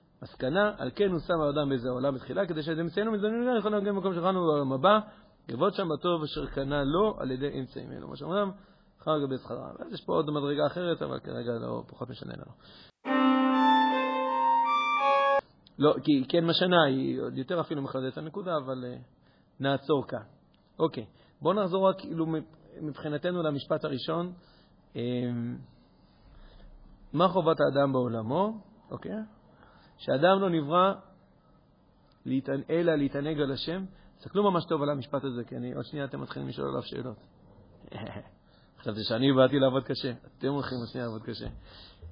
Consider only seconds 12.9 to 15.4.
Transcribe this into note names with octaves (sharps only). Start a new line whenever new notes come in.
C4 D4
A5
C5
A#5
D6
C#5 G#5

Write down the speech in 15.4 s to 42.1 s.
לא, כי כן משנה, היא עוד יותר אפילו מחדדת את הנקודה, אבל uh, נעצור כאן. אוקיי, בואו נחזור רק כאילו מבחינתנו למשפט הראשון. Um, מה חובת האדם בעולמו? אוקיי? שאדם לא נברא אלא להתענג על השם. תסתכלו ממש טוב על המשפט הזה, כי אני, עוד שנייה אתם מתחילים לשאול עליו שאלות. חשבתי שאני באתי לעבוד קשה, אתם הולכים לשנייה לעבוד קשה.